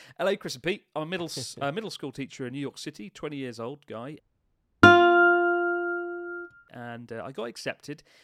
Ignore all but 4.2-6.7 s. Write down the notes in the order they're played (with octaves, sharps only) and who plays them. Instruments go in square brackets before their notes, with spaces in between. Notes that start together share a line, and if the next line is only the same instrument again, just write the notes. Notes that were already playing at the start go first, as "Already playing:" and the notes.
[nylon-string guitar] F4 [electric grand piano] F6